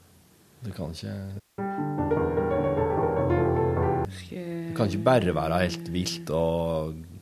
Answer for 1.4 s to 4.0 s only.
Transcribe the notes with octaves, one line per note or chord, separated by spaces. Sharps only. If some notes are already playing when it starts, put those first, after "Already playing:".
G3
D3
E1 D4
A#4
E2
G3 A#4
C#5
D3
C#5
E1 A4
G4
E2
A#4
F1 C#5
F4
E3 A4
G4
F1 A4
E2
G4